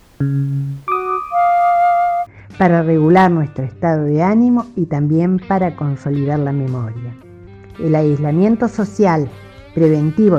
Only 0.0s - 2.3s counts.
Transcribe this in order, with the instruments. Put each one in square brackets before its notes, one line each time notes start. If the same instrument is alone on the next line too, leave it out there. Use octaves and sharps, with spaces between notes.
[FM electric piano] C#3
[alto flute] F#4 [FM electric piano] D6 D#6
[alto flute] F5